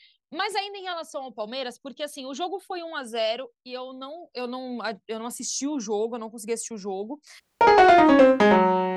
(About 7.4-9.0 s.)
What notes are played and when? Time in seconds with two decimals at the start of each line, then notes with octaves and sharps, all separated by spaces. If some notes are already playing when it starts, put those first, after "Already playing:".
7.61 A#4
7.67 G#4
7.78 F#4
7.88 F4
7.98 D#4
8.09 C#4
8.19 C4
8.40 G#3
8.51 F#3